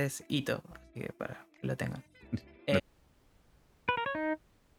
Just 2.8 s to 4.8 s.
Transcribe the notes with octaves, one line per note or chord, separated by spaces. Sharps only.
B4
A#4
C#5
D#4